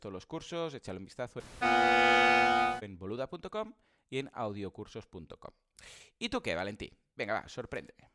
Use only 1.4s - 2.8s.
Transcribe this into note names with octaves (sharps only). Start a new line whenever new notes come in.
A#2 B3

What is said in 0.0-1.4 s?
todos los cursos, échale un vistazo